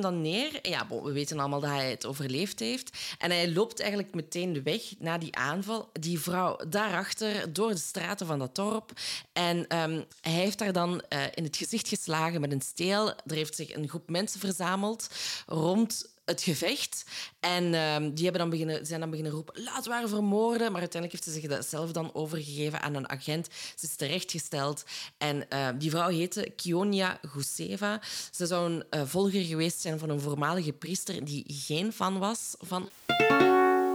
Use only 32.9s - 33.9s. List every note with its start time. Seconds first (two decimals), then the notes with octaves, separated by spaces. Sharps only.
33.09 F5
33.20 A4
33.30 C#4
33.40 F#4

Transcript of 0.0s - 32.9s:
dan neer. Ja, bon, we weten allemaal dat hij het overleefd heeft. En hij loopt eigenlijk meteen de weg na die aanval. Die vrouw daarachter, door de straten van dat dorp. En ehm, hij heeft haar dan eh, in het gezicht geslagen met een steel. Er heeft zich een groep mensen verzameld rond het gevecht. En ehm, die hebben dan beginnen, zijn dan beginnen roepen, laat haar vermoorden. Maar uiteindelijk heeft ze zich zelf dan overgegeven aan een agent. Ze is terechtgesteld. En eh, die vrouw heette Kionia Guseva. Ze zou een eh, volger geweest zijn van een voormalige priester die geen fan was van